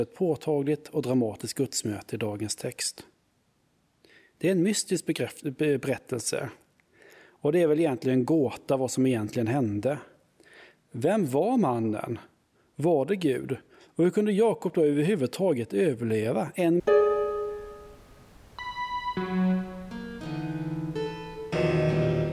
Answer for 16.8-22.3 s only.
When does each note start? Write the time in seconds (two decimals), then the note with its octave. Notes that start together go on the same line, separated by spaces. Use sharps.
16.87 G#4 D5
18.59 B5
19.17 F#3
19.91 A#3
20.21 D3 E3 D#4
20.96 A4 B4
21.53 E2 B2 D#3 F3
21.89 A#2 G3 C4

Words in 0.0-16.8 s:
ett påtagligt och dramatiskt gudsmöte i dagens text. Det är en mystisk berättelse och det är väl egentligen en gåta vad som egentligen hände. Vem var mannen? Var det Gud? Och hur kunde Jakob då överhuvudtaget överleva, än